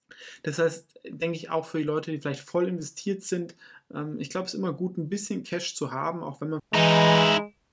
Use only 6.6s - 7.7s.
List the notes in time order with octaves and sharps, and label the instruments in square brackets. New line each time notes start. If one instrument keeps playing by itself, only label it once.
[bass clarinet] E3 [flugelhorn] G#3 [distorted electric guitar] D#4 E4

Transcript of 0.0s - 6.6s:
Das heißt, denke ich auch für die Leute, die vielleicht voll investiert sind, ähm, ich glaube, es ist immer gut, ein bisschen Cash zu haben, auch wenn man